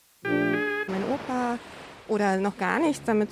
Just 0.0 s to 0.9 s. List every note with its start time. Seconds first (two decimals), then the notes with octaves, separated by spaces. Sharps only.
0.25 A#2 F3 A3 D4 G4
0.53 G#4